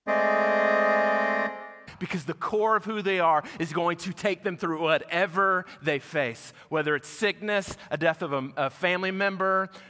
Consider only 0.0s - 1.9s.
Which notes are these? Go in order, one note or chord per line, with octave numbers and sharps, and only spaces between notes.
G#3 A3 C4 G#4 D5 D#5